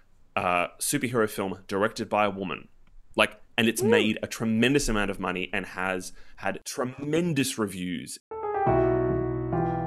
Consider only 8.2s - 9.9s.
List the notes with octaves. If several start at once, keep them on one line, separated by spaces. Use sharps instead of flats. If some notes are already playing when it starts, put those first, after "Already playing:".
A4
G#4
G4
B1 E4 F#4
B1
E3 F4 G4